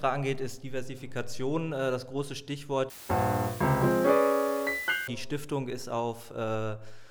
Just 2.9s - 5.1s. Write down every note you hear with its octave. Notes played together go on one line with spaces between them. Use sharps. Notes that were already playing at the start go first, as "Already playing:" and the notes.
A#1 G2 F#5
C#2 C3
F3 G#3 C4
C#4 G#4 B4 D5
B6
F#6 G6 C7 F7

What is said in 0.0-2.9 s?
angeht, ist Diversifikation äh, das große Stichwort.